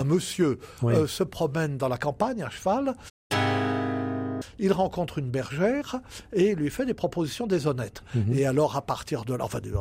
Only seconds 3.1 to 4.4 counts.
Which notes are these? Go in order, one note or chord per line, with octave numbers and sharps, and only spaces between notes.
G#2 C3 A#3 E4 F#5 G#5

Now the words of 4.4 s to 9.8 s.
Il rencontre une bergère et lui fait des propositions déshonnêtes. Mhm. Et alors à partir de là, enfin